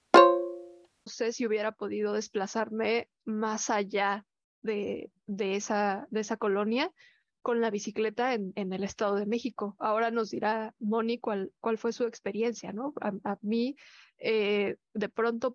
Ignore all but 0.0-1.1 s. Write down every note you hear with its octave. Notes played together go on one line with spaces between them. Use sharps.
F4 C5 C#5